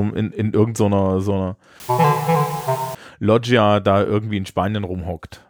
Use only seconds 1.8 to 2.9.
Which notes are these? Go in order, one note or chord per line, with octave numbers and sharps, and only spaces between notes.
B2
E3
D3
E3
D3
C3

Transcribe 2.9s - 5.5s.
Loggia da irgendwie in Spanien rumhockt.